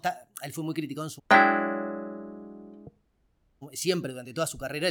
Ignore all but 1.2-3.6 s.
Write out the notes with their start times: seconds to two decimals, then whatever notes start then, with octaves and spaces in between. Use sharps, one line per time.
1.31 F#3 G#3 D4 E4 G5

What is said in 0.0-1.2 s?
está, él fue muy criticado